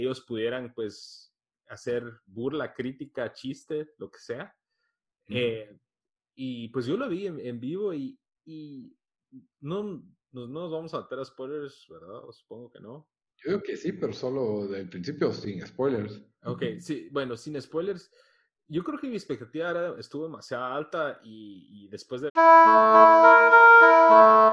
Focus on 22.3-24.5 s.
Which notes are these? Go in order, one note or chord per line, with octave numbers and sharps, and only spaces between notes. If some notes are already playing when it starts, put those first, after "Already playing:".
E4
A3
E4
A#4
A#4
E4
A3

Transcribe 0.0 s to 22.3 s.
ellos pudieran pues hacer burla, crítica, chiste, lo que sea. Mm. Eh, y pues yo lo vi en, en vivo y, y no, no, no, nos vamos a meter a spoilers, ¿verdad? Supongo que no. Yo creo que sí, pero solo del principio sin spoilers. Ok, sí, bueno, sin spoilers. Yo creo que mi expectativa era, estuvo demasiado alta y, y, después de